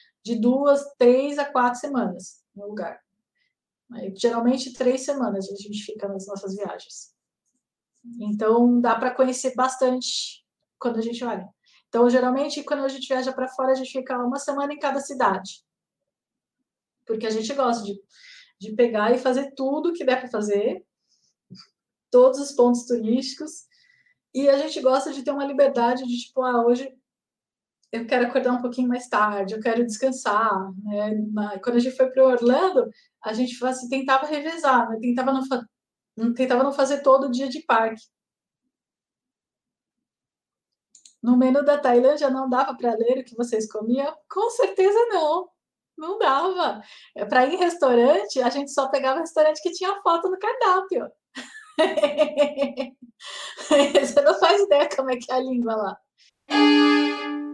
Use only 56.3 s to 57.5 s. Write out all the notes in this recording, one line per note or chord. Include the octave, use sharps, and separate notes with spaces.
D4 G#4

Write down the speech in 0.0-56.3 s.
de duas, três a quatro semanas no lugar. Geralmente, três semanas a gente fica nas nossas viagens. Então, dá para conhecer bastante quando a gente olha. Então, geralmente, quando a gente viaja para fora, a gente fica uma semana em cada cidade. Porque a gente gosta de, de pegar e fazer tudo que der para fazer, todos os pontos turísticos, e a gente gosta de ter uma liberdade de, tipo, ah, hoje eu quero acordar um pouquinho mais tarde, eu quero descansar, né? Quando a gente foi para Orlando, a gente assim, tentava revezar, né? tentava, não, tentava não fazer todo dia de parque. No menu da Tailândia não dava para ler o que vocês comiam? Com certeza não. Não dava. É, para ir em restaurante, a gente só pegava restaurante que tinha foto no cardápio. Você não faz ideia como é que é a língua lá.